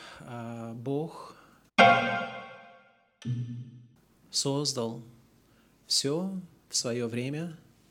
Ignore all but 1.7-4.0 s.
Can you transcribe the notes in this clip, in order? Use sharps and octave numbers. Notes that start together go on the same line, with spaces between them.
C5 F5 G5 C#6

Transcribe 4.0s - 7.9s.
создал все в свое время,